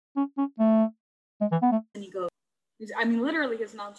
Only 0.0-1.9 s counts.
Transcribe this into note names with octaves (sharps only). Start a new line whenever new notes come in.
C#4
C#4
A3
G#3
E3
B3
A3